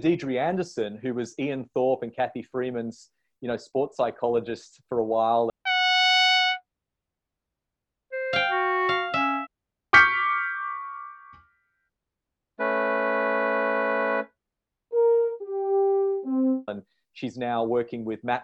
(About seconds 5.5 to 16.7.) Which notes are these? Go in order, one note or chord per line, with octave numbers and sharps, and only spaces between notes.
F#5
C5
F5 G5
F#4
F5
C#4 E5
C#6 D6 F6 G6 B6 C#7
A3 C#4 B4
A#4
G4
C4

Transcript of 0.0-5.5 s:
Deidre Anderson, who was Ian Thorpe and Cathy Freeman's you know sports psychologist for a while,